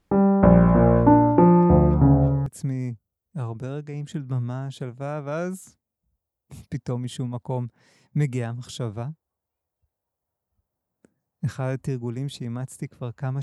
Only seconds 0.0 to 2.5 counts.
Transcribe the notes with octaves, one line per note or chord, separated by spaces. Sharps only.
G3
A#1
A#2
D4
F3
D2
C#3